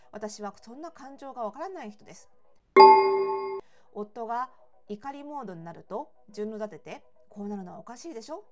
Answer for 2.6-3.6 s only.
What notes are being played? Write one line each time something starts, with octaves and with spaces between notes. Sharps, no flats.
G4 A5